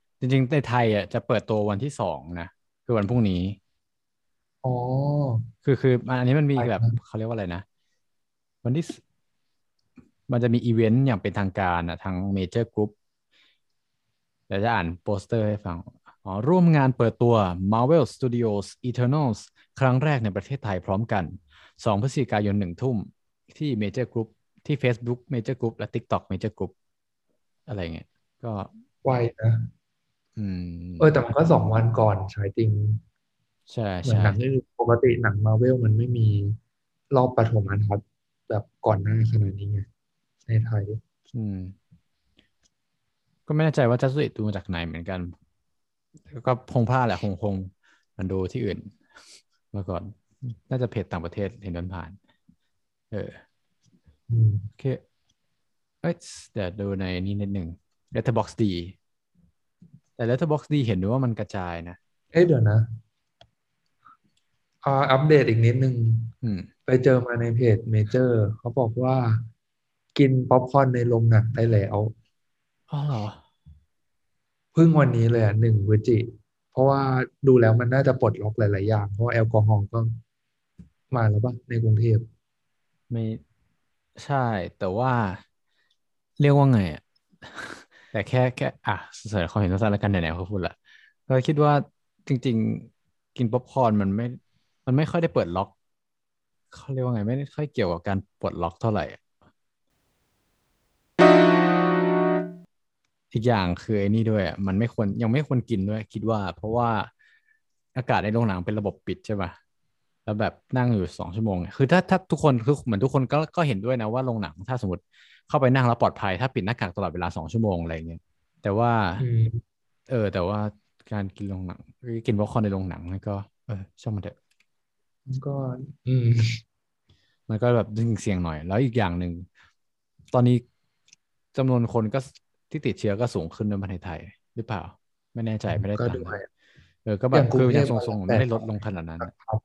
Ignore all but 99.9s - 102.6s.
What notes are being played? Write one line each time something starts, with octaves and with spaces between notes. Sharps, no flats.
F3 D4 D#4 F#4 D#5 E5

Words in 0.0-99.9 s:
จริง ๆ ในไทยอะจะเปิดตัววันที่สองนะคือวันพรุ่งนี้อ๋อคือคืออันนี้มันมีแบบเขาเรียกว่าอะไรนะวันที่ มันจะมีอีเวนต์อย่างเป็นทางการอะทาง Major Group เดี๋ยวจะอ่านโปสเตอร์ให้ฟังอ๋อร่วมงานเปิดตัว Marvel Studios Eternals ครั้งแรกในประเทศไทยพร้อมกัน 2 พฤศจิกายนหนึ่งทุ่ม ที่ Major Group ที่ Facebook Major Group และ TikTok Major Group อะไรเงี้ยก็ไวนะอืมเออแต่มันก็สองวันก่อนฉายจริงใช่เหมือนใช่หนังอื่นปกติหนังมาเวลมันไม่มีรอบปฐมทัศน์แบบก่อนหน้าขนาดนี้ไงในไทยอืมก็ไม่แน่ใจว่าจะสุดดูมาจากไหนเหมือนกันก็คงพลาดแหละคงคงมันดูที่อื่นเมื่อก่อนน่าจะเพจต่างประเทศเห็นมันผ่านเอออืมโอเคเอ้ยเดี๋ยวดูในนี้นิดหนึ่ง Letterbox D แต่ Letterbox D เห็นด้วยว่ามันกระจายนะ เอ้ยเดี๋ยวนะอ่าอัปเดตอีกนิดนึง อืมไปเจอมาในเพจ Major เขาบอกว่า กินป๊อปคอร์นในโรงหนังได้แล้วอ๋อเหรอเพิ่งวันนี้เลยอะหนึ่งพฤศจิเพราะว่าดูแล้วมันน่าจะปลดล็อกหลาย ๆ อย่าง เพราะว่าแอลกอฮอล์ก็มาแล้วป่ะในกรุงเทพไม่ใช่แต่ว่าเรียกว่าไงอะแต่แค่แค่อะเสนอความเห็นสั้นๆแล้วกันไหนๆเขาพูดละก็คิดว่าจริงๆ กินป๊อปคอร์นมันไม่มันไม่ค่อยได้เปิดล็อกเขาเรียกว่าไง ไม่ค่อยเกี่ยวกับการปลดล็อกเท่าไหร่อะ